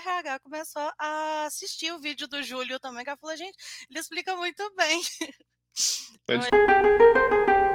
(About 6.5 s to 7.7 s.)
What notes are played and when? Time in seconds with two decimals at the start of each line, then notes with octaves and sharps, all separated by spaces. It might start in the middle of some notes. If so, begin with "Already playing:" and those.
6.52 G#4
6.68 G4
6.84 G#4
7.00 A#4
7.15 C5
7.31 G#4
7.47 G4